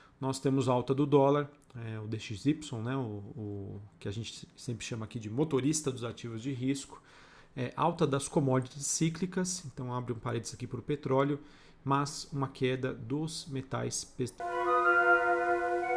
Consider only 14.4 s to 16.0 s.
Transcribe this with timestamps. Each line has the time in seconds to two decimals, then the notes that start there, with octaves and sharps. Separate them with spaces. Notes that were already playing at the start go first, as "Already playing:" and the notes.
Already playing: F4 B4
14.48 B5
14.57 C#6
14.63 D#6
14.82 F6
15.01 A#5
15.80 F#5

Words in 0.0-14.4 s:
Nós temos alta do dólar, é, o DXY, né, o, o, que a gente sempre chama aqui de motorista dos ativos de risco, é, alta das commodities cíclicas, então abre um parênteses aqui para o petróleo, mas uma queda dos metais